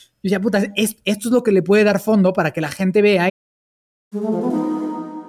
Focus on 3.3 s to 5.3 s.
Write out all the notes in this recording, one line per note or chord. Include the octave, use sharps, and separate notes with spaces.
G#3
A3
F3
B3
D#4